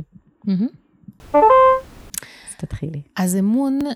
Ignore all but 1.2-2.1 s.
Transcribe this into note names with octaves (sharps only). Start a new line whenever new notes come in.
D4
A4
C5